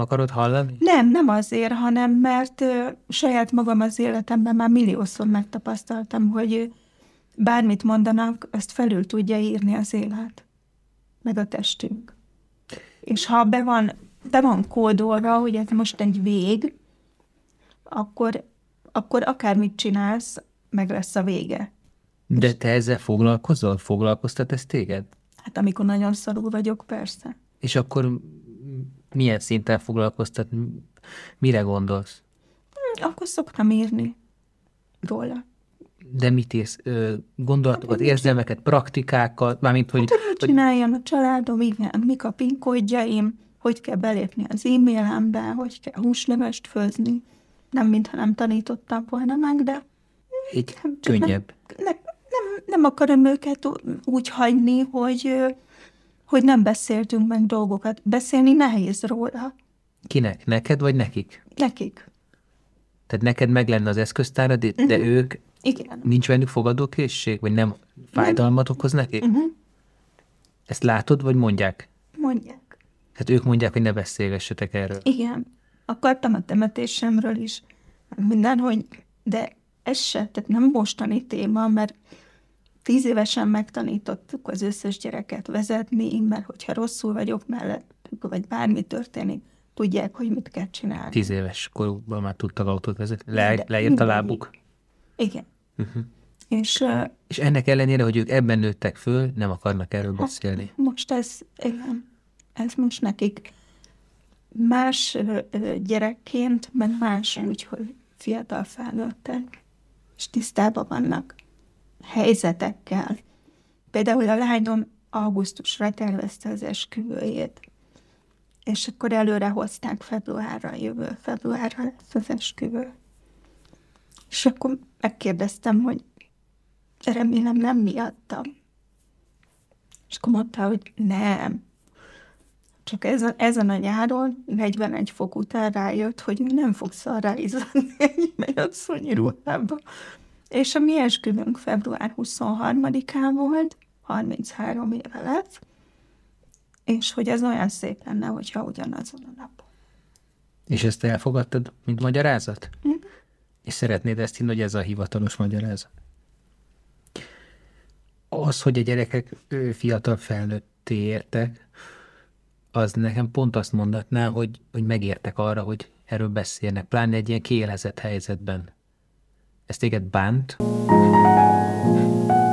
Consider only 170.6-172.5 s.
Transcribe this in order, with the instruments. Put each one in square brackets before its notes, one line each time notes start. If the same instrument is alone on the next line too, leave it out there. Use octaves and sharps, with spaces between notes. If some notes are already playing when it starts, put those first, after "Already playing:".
Already playing: [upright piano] A#2 F3 G#3
G#2 F3 G#3 A#5
A#5
F#5
G#5
A#2 F3 G#3
F#5